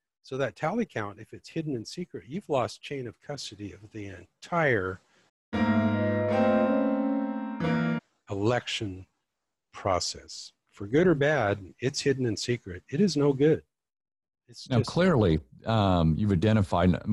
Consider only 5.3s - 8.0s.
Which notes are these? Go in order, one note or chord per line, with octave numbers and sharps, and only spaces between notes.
G#2 A3 A#3
F4 B4 D#5
A3 A#3 C4
C#4
E3 A#3 D4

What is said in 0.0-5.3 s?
So that tally count, if it's hidden in secret, you've lost chain of custody of the entire